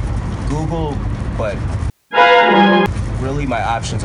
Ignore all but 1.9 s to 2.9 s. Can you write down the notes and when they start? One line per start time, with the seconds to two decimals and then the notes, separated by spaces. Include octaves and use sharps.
2.14 B4 F5 G#5 A#5 B5
2.51 F3 G3 G#5 C6